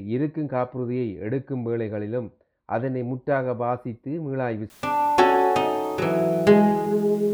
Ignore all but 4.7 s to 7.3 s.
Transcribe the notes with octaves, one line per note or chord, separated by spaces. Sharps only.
D4
C#4 F#4 A4 G#5
D#4
E3 F#3
G#3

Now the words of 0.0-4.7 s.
இருக்கும் காப்புறுதியை எடுக்கும் வேளைகளிலும் அதனை முற்றாக வாசித்து மீளாய்வு